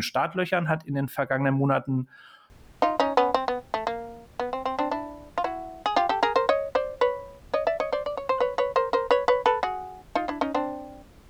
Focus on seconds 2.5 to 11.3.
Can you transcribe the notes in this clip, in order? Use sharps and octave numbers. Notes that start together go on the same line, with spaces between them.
D#4 F4
C#4 D#4
B3 C#4
C4
B3
A3
A#3
B3
C4
C4
C4 D4
D4 E4
F4
E4 F#4
G#4
F4 G4
G4 A4
G#4 A#4
A#4 C5
C#5 D#5
C5 D5
B4 C#5
C#5 D#5
D5 E5
C#5 D#5
C5 D5
D5
C#5
C5
B4 C#5
B4 C#5
A#4 C5
A#4 C5
B4 C#5
B4 C#5
A4 B4
F#4 G#4
D#4 F4
D4 E4
C#4 D#4
C4 D4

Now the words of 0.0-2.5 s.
Startlöchern, hat in den vergangenen Monaten